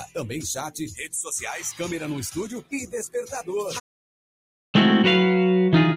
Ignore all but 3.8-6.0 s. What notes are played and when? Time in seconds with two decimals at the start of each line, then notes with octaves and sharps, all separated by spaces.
4.75 G#3 A3 C4 E4 F#4
5.04 F#3 F#4 B4 F5
5.73 E3 D#4 F4 G#4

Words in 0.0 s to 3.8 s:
Também chat, redes sociais, câmera no estúdio e despertador.